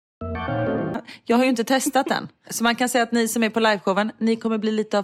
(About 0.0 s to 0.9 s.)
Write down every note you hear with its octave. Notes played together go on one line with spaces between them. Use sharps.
F2 A#3 E5
F#5 A5 C#6 D6 G6
A#2 D#3 C4 C#5 F5 G5
A3 C#4 F#4 A4 C5 D#5
E3 G3 E4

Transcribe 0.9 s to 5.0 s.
Jag har ju inte testat den. Så man kan säga att ni som är på liveshowen, ni kommer bli lite av